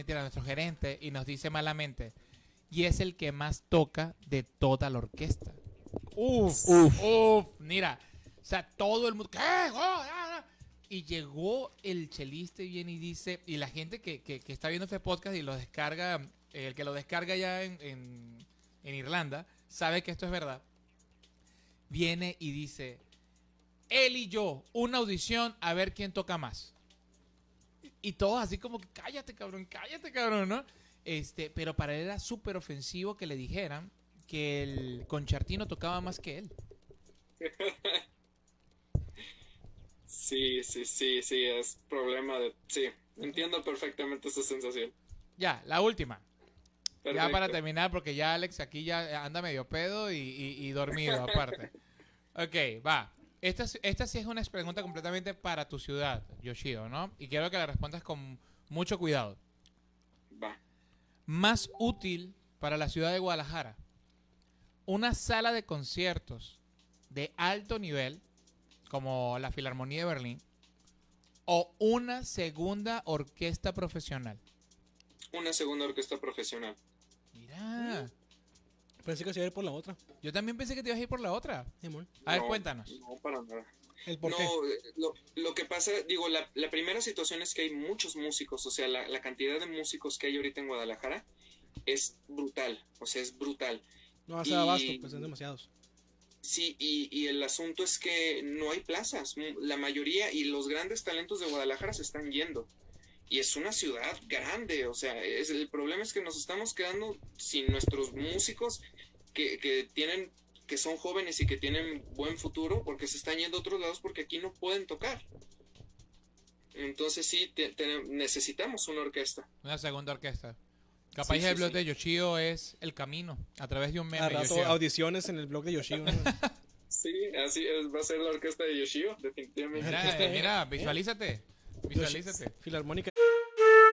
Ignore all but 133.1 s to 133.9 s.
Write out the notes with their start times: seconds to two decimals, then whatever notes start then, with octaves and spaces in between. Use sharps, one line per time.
133.17 A#4
133.58 A4